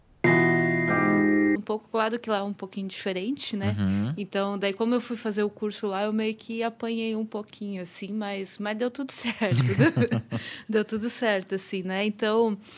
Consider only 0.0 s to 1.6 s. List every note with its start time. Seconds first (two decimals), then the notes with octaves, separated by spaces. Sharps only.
0.24 B2 E3 F4 F#4 A#6 C7
0.88 G#2 G4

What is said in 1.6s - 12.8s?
um pouco, claro que lá é um pouquinho diferente, né? Uhum. Então, daí como eu fui fazer o curso lá, eu meio que apanhei um pouquinho assim, mas mas deu tudo certo. deu tudo certo assim, né? Então,